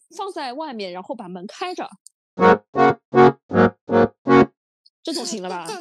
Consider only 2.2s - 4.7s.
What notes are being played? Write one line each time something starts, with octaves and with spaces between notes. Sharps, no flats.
G#2 F#3 A#3 F#4
C#3 A#3 F#4
C#3 A#3 F#4
G#2 F#3 A#3
G#2 F#3 A#3
C#3 A#3 C#4 F#4